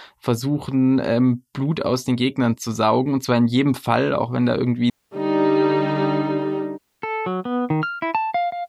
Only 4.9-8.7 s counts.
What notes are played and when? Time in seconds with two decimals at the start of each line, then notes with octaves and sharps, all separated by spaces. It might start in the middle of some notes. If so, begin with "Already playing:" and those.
5.14 D3 G3 D#4
7.03 A4
7.26 F#3
7.45 B3
7.70 D#3
7.83 F6
8.02 E4
8.15 A5
8.34 F5
8.52 F5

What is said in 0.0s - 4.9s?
versuchen, ähm, Blut aus den Gegnern zu saugen. Und zwar in jedem Fall, auch wenn da irgendwie